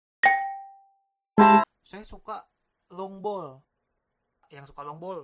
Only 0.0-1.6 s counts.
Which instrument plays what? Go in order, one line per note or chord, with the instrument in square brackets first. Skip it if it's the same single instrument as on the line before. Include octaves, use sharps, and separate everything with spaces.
[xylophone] G5 A#6
[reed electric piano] G#3 G4 [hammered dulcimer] E4 C5 A#5 [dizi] A5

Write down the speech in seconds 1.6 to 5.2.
saya suka long ball. Yang suka long ball